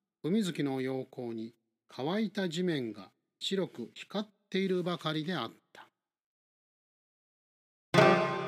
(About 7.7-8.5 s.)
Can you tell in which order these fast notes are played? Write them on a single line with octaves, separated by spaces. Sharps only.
F3 G#3 G3